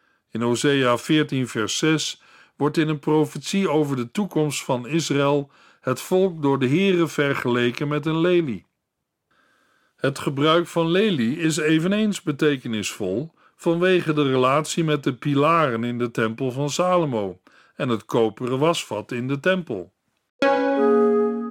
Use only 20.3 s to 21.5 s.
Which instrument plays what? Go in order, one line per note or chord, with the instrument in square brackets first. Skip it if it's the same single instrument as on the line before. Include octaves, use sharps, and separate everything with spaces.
[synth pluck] C#4 [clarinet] B4
[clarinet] A#3 [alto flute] G#4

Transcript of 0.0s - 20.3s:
In Hosea 14, vers 6 wordt in een profetie over de toekomst van Israël het volk door de Here vergeleken met een lelie. Het gebruik van lelie is eveneens betekenisvol vanwege de relatie met de pilaren in de tempel van Salomo en het koperen wasvat in de tempel.